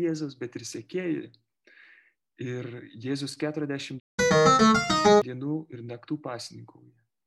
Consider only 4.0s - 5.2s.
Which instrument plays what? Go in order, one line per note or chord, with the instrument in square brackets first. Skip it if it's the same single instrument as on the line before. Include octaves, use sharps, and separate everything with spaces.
[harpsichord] B4
D#3
C4
A3
F5
D#4
G#3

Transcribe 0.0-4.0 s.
Jėzus, bet ir sekėjai. Ir Jėzus 40